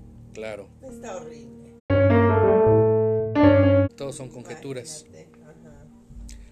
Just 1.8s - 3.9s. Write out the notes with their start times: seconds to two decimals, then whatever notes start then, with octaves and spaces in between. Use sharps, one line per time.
1.90 G2 C#4
2.10 A#3
2.29 A3
2.43 G3
2.47 A3
2.66 A2
3.35 D4
3.43 G2 C#4
3.63 C#4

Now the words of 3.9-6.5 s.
todos son conjeturas. Ajá.